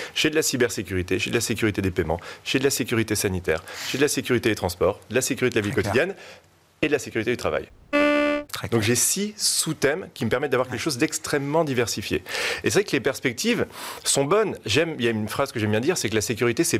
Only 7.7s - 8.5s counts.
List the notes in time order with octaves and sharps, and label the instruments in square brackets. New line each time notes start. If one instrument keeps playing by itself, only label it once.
[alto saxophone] D4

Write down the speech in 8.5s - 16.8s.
Très Donc j'ai six sous-thèmes qui me permettent d'avoir quelque chose d'extrêmement diversifié. Et c'est vrai que les perspectives sont bonnes. J'aime, il y a une phrase que j'aime bien dire, c'est que la sécurité c'est